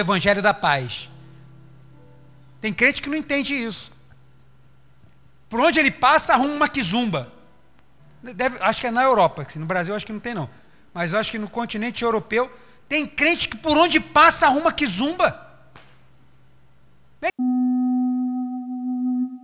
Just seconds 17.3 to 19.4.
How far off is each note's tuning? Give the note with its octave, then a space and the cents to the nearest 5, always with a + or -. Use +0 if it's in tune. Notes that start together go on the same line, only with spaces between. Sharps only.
B3 +30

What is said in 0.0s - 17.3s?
evangelho da paz. Tem crente que não entende isso. Por onde ele passa, arruma uma quizumba. Deve, acho que é na Europa, no Brasil acho que não tem não. Mas acho que no continente europeu tem crente que por onde passa arruma quizumba. Como